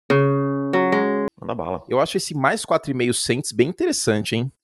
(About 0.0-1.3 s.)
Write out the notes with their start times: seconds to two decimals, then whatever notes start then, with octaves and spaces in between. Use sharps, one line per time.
0.10 C#3
0.73 F#3
0.92 G#3